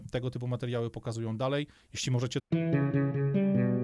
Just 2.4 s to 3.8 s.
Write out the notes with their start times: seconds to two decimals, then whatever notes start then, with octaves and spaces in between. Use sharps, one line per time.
2.52 E3
2.73 C#3
2.94 C#3
3.14 C#3
3.34 G3
3.54 B2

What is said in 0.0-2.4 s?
tego typu materiały pokazują dalej. Jeśli możecie